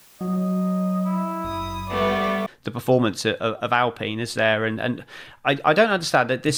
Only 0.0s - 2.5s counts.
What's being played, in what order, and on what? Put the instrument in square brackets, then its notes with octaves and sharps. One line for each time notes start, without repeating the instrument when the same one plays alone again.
[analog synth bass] F#3 [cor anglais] D#5
[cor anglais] E4
[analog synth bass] F#1 [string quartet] D#6
[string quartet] G3 A3 B3 [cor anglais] D5